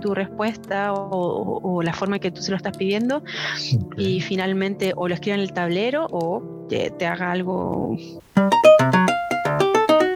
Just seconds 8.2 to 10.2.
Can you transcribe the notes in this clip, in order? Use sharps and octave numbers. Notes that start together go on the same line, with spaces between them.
G3
A#5
D#5
C3
F#3
F5
F5
D2
G4
A4
D#4
F#4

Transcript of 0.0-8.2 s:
tu respuesta o, o, o, la forma que tú se lo estás pidiendo okay. y finalmente o lo escriba en el tablero o te, te haga algo